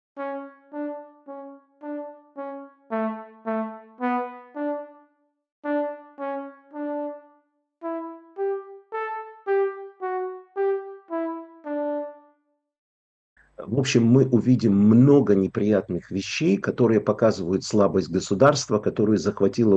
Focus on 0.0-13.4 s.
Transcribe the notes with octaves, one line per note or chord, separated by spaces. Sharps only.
C#4
D4
C#4
D4
C#4
A3
A3
B3
D4
D4
C#4
D4
E4
G4
A4
G4
F#4
G4
E4
D4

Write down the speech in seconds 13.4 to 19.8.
в общем, мы увидим много неприятных вещей, которые показывают слабость государства, которую захватила